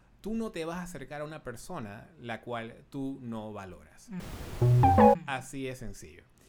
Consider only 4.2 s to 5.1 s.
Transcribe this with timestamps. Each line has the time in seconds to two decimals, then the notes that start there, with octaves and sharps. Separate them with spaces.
4.61 B2
4.83 F#2 G5
4.98 A3 B4 C#5 G#5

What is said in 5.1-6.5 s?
Así es sencillo.